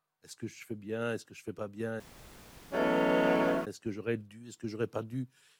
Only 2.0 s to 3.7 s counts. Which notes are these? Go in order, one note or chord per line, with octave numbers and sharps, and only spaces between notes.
E3 F#3 G#3 A3 B3 C#4